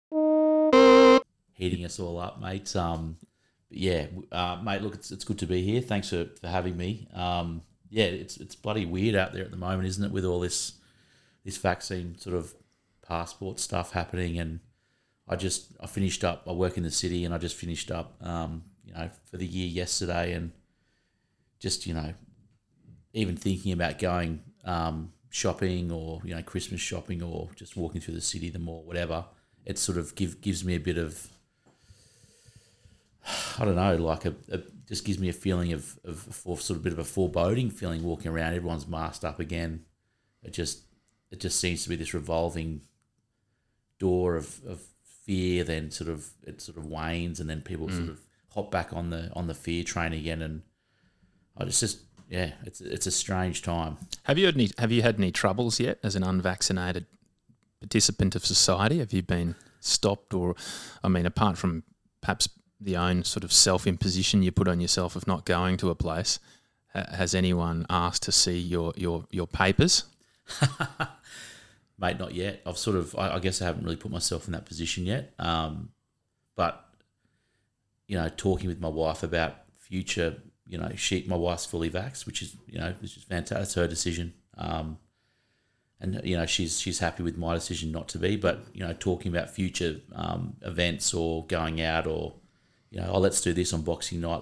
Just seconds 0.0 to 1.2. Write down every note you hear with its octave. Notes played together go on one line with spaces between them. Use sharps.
D#4
C4 A#4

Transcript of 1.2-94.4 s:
heating us all up, mate. Um, but yeah, uh, mate. Look, it's it's good to be here. Thanks for, for having me. Um, yeah, it's it's bloody weird out there at the moment, isn't it? With all this this vaccine sort of passport stuff happening, and I just I finished up. I work in the city, and I just finished up, um, you know, for the year yesterday, and just you know, even thinking about going um, shopping or you know Christmas shopping or just walking through the city, the mall, whatever. It sort of give gives me a bit of I don't know, like a, a just gives me a feeling of of a for, sort of bit of a foreboding feeling walking around. Everyone's masked up again. It just it just seems to be this revolving door of, of fear. Then sort of it sort of wanes, and then people sort mm. of hop back on the on the fear train again. And I just just yeah, it's it's a strange time. Have you had any Have you had any troubles yet as an unvaccinated participant of society? Have you been stopped, or I mean, apart from perhaps the own sort of self imposition you put on yourself of not going to a place, has anyone asked to see your your your papers? mate, not yet. I've sort of, I, I guess I haven't really put myself in that position yet. Um, but you know, talking with my wife about future, you know, she, my wife's fully vaxxed, which is, you know, which is fantastic. That's her decision. Um, and you know, she's she's happy with my decision not to be. But you know, talking about future um, events or going out or you know, oh, let's do this on Boxing Night.